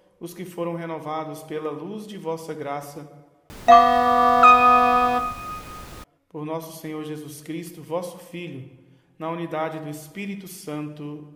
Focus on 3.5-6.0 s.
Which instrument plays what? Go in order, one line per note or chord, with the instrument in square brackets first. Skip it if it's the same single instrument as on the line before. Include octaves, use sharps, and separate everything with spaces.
[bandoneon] B3 [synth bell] F5 D6
[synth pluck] D#6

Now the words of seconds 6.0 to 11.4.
por nosso Senhor Jesus Cristo, vosso Filho, na unidade do Espírito Santo.